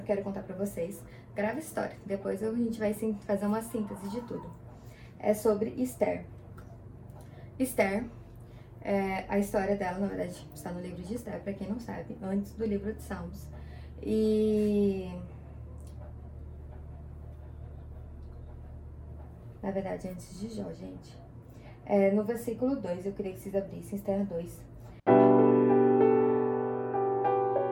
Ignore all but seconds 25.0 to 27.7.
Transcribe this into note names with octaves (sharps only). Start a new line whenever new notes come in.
B2 G3 B3 D4 E5 G5
A4
G4
A4
G4
G4 B4
C#5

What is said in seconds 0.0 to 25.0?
que eu quero contar para vocês grave história. Depois a gente vai fazer uma síntese de tudo. É sobre Esther. Esther, é, a história dela, na verdade, está no livro de Esther, para quem não sabe, antes do livro de Salmos. E. Na verdade, antes de Jó, gente. É, no versículo 2, eu queria que vocês abrissem Esther 2.